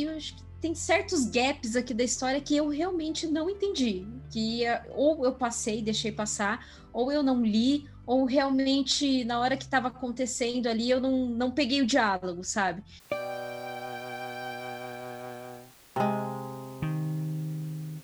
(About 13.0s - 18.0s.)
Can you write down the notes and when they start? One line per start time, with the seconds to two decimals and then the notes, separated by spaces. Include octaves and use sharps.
13.12 B2 D5 G5
15.96 C3 G#3
16.82 D#3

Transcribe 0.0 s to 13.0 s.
eu acho que tem certos gaps aqui da história que eu realmente não entendi. Que ou eu passei, deixei passar, ou eu não li, ou realmente na hora que estava acontecendo ali eu não, não peguei o diálogo, sabe?